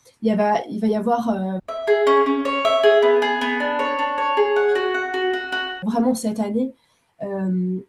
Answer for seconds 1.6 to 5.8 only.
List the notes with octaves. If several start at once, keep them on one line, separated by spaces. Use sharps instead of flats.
E5
G#4
C#4
C#4
C#5
E5
G#4
B3
G#4
B3
D4
C#5
D4
C#5
G#4
F#5
F#4
F#5
F#4
F#4
F#4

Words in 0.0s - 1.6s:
Il, va, il va y avoir